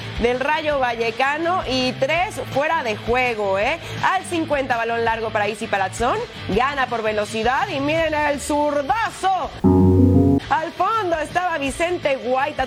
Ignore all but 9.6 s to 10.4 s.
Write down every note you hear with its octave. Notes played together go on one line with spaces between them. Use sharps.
F#2
F#2
B3
C#3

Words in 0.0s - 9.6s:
del Rayo Vallecano y tres fuera de juego, ¿eh? Al 50 balón largo para Isi Palazón. Gana por velocidad y miren el zurdazo.